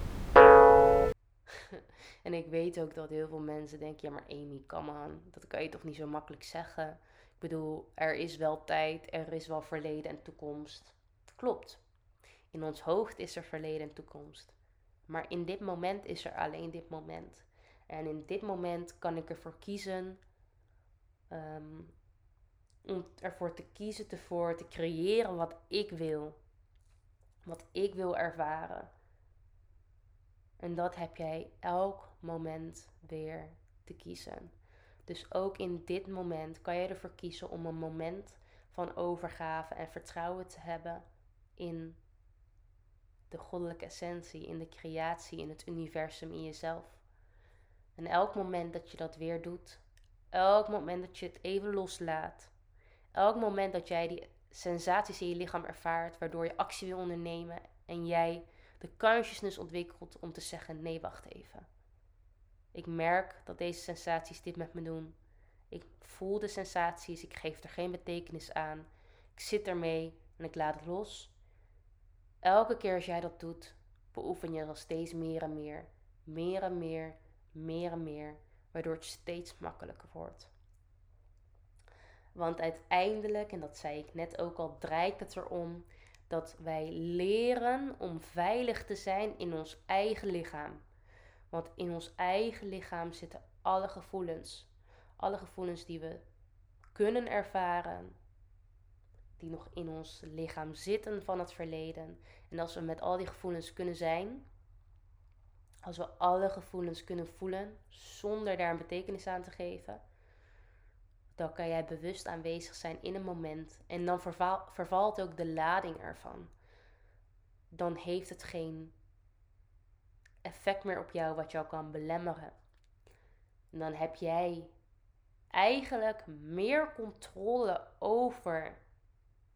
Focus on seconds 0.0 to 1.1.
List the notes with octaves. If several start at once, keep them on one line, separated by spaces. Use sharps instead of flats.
C#3 A4 B4